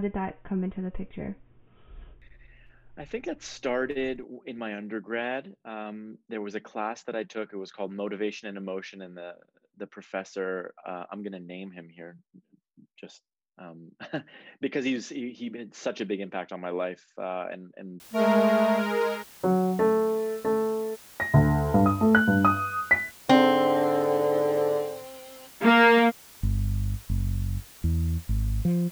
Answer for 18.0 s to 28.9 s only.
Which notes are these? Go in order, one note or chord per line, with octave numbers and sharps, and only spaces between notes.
G#3 A3 A#4
F#3
A3
A3
A#6
D2
G2
D#6
A3
F#6
G2
D#6
B6
G#2 D3 C4
A#3
G1
F#1
E2
G#1
F3